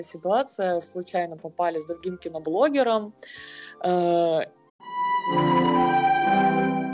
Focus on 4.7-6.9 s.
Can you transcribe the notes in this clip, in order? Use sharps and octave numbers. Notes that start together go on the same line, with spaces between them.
B5
D3 F3 C4
G5
E3 G3 C4